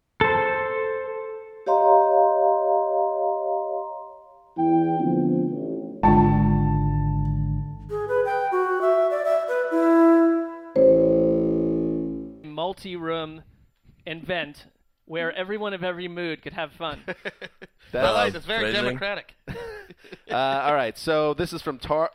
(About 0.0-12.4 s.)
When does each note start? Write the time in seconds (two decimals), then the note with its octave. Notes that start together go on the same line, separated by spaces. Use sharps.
0.21 A4 C5
1.66 G4 C#5 D#5 F5 A#5 C6
4.58 E2 E3 E4 G5
5.00 D3 F3 A3 B3 C4 D4
5.51 A1
6.03 G#1 D3 G#3 F4 A5
7.90 G#4
8.08 B4
8.25 G5
8.52 F#4
8.81 E5
9.11 D5
9.25 E5
9.48 B4
9.71 E4
10.76 A1 C5 C#5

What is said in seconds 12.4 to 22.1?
multi-room event where everyone of every mood could have fun. That- I like. It's very Phrasing. democratic. uh, all right, so this is from Tar-